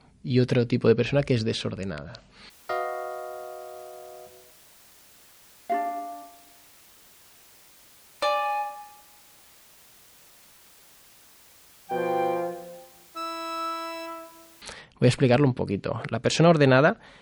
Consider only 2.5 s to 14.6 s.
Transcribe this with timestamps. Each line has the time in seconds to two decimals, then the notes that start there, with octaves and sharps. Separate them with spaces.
2.69 F#4 B4 D#5 F5
5.69 D4 F#4 F5
8.22 D5 G#5
11.90 B2 F3 G5
13.16 E4 E6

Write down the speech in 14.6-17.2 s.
Voy a explicarlo un poquito. La persona ordenada